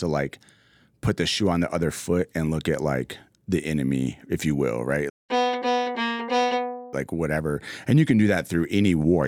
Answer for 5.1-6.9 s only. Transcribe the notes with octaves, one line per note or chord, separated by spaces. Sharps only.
B3
B3
A#3
B3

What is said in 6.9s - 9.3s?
Like whatever. And you can do that through any war.